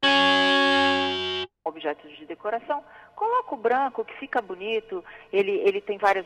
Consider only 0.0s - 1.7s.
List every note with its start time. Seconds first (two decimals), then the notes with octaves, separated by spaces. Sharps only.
0.04 C#4 F#4 G#5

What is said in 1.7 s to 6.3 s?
objeto de decoração, coloca o branco que fica bonito. Ele, ele tem várias